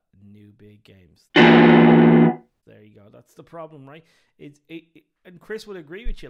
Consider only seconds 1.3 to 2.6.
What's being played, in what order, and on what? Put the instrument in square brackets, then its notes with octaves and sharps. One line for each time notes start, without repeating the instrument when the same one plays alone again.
[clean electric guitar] E3 A#3 B3 D4 F4 F#4